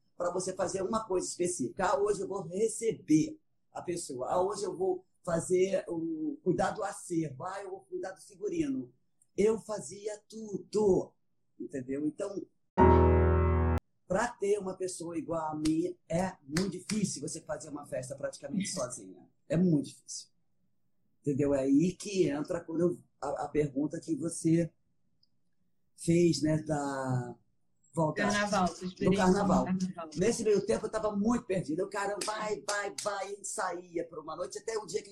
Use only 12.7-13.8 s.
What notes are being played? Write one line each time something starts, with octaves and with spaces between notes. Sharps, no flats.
E2 B2 F#3 A#5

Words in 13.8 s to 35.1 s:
para ter uma pessoa igual a mim, é muito difícil você fazer uma festa praticamente sozinha. É muito difícil. Entendeu? É aí que entra quando eu, a, a pergunta que você fez, né, da carnaval, do carnaval. carnaval. Nesse meio tempo eu estava muito perdido. O cara vai, vai, vai, gente saía por uma noite até o dia que a